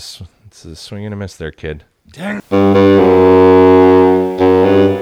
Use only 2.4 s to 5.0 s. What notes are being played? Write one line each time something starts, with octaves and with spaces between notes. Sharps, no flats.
G2
G2
F#2
F#2
G2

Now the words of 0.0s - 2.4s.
a s- it's a swing and a miss there, kid. Dang